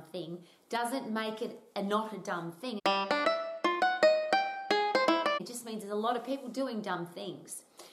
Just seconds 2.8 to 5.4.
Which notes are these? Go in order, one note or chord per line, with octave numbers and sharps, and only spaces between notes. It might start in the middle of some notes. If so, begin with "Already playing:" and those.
G3
D4
E5
F4
F#5
D#5
G5
G#4
C5
E4
D5